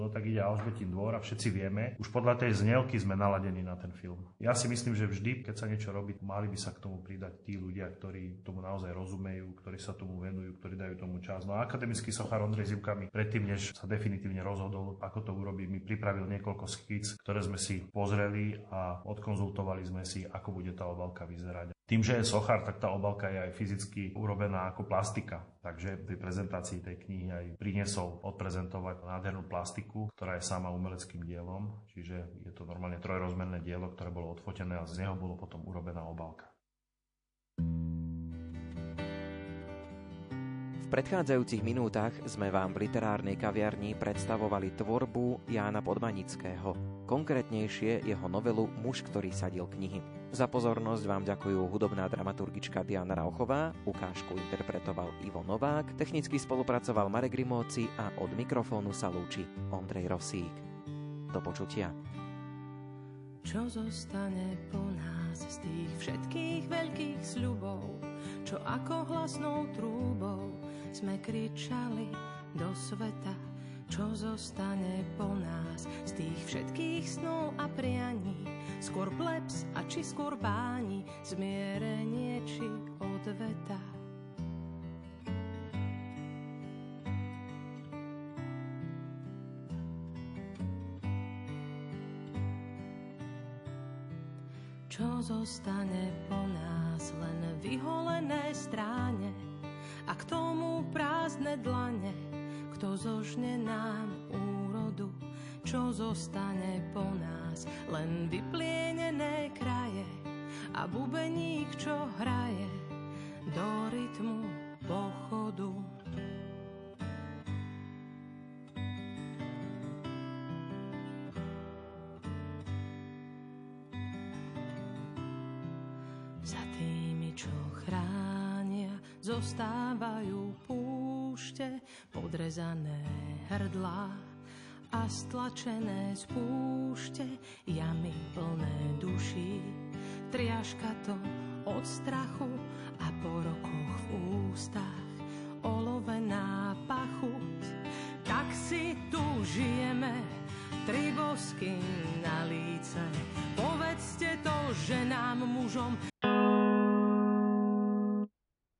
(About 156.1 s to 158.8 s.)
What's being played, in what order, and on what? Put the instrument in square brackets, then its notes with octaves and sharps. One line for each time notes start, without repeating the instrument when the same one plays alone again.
[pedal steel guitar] G#3 B3